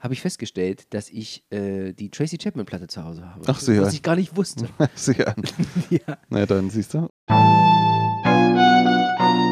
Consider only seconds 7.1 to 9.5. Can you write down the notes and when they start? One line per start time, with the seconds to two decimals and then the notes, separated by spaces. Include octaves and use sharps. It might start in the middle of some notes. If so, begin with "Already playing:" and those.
7.30 A2 E3 G3 A5
8.25 B2 F#3 B3 D4 F4 G#5
8.57 F#5
8.88 F#5
9.20 B2 F#3 B3 D4 F4 A#5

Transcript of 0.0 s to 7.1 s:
habe ich festgestellt, dass ich äh, die Tracy Chapman Platte zu Hause habe. Ach ja. Was ich gar nicht wusste. Sehr. ja. Na, dann siehst du.